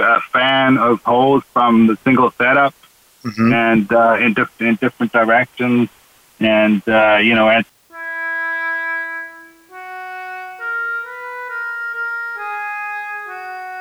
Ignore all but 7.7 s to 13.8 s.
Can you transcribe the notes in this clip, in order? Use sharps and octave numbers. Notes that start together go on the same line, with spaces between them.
E4
F#4
A#4
B4
A#4
A#4
G#4
F#4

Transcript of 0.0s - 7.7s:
a fan of holes from the single setup mm-hmm. and uh, in, diff- in different directions. And uh, you know, as,